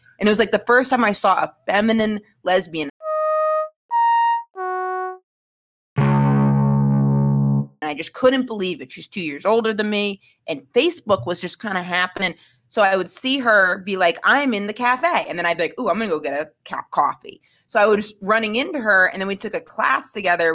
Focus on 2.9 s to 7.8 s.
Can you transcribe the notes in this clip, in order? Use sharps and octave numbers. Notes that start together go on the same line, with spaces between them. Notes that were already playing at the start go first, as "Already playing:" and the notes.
D#5
A#5
F#4
C#3 G#3